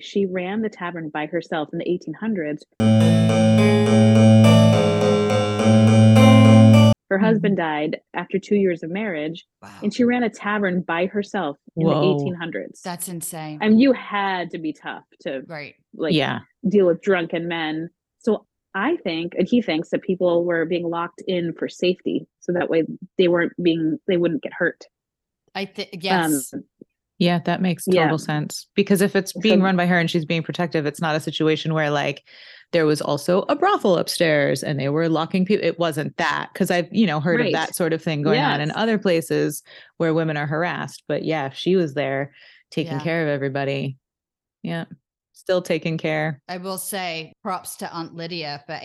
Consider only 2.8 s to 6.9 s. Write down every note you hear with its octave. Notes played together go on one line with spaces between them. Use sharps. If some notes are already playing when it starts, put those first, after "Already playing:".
Already playing: A2
E3
A2
G#3
A2
A2
E3 D4
G#2
G#2
G#2
A2
A2
A2 C4
A2
D4